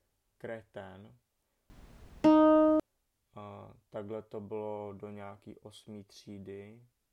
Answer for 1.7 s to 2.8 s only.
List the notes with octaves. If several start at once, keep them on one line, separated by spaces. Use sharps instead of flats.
D#4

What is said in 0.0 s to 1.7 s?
kretén.